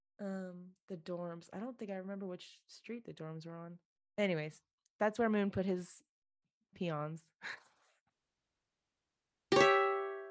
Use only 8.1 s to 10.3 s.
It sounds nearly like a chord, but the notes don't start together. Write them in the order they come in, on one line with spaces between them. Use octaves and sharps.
G4 C#5 E5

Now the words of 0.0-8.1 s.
Um, the dorms. I don't think I remember which street the dorms were on. Anyways, that's where Moon put his peons.